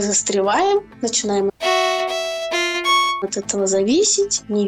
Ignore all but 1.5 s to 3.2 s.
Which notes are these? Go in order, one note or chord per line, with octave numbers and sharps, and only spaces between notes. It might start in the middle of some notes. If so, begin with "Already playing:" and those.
F#4 E5
E5
F4
C#6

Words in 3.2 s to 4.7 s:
от этого зависеть, не